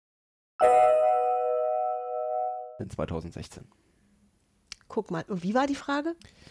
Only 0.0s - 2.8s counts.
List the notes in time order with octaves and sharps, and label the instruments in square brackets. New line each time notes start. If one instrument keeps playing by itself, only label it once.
[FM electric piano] B4 D#5 F#5 E6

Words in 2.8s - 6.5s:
in 2016. Guck mal, und wie war die Frage?